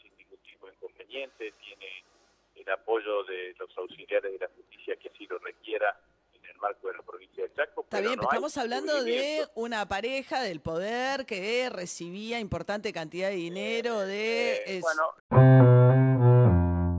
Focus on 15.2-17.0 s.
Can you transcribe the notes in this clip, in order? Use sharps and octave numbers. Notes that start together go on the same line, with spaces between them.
C3
B2
C3
B2
F2